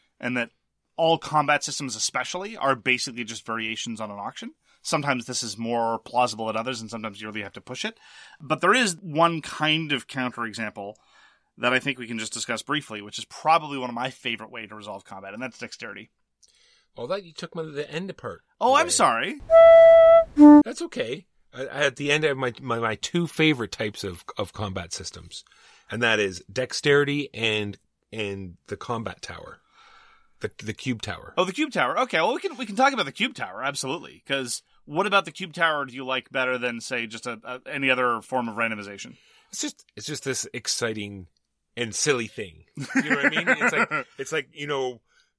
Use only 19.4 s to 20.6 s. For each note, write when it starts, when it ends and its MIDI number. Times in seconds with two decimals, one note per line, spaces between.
19.51 20.18 76
20.38 20.57 62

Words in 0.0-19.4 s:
and that all combat systems, especially, are basically just variations on an auction. Sometimes this is more plausible than others, and sometimes you really have to push it. But there is one kind of counterexample that I think we can just discuss briefly, which is probably one of my favorite way to resolve combat, and that's dexterity. Well, that you took my the end apart. Oh, I'm sorry.